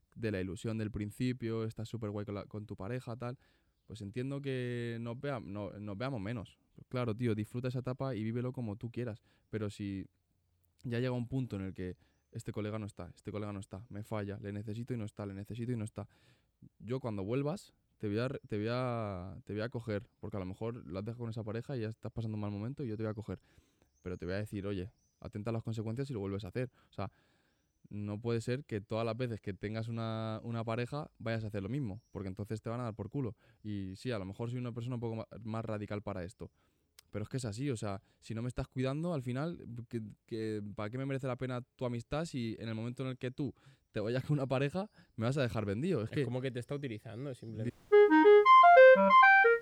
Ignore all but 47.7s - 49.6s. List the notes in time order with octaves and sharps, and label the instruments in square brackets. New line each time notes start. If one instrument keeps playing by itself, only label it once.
[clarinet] G#4
D#4
G#4
C6
F5
C5
G3
C6
G5
A#4